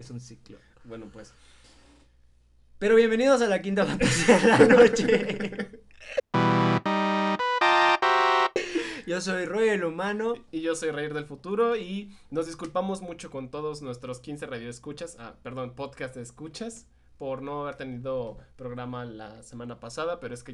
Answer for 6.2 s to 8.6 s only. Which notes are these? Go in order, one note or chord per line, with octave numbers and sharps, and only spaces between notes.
B2 E3 G3
G3 D#4
B4
F4 D#5 G5 A5 A#5 D6
F#4 G4 C5 E5 A#5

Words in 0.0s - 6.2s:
Es un ciclo. Bueno, pues. Pero bienvenidos a la quinta fantasía de la noche.